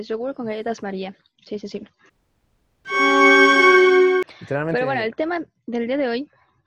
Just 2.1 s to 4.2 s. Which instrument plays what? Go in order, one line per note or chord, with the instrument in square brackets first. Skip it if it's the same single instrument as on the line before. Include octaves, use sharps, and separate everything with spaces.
[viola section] C#4 G4 [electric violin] C#6 G6
[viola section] F#4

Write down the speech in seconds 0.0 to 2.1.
Es yogur con galletas María. Sí, sí, sí.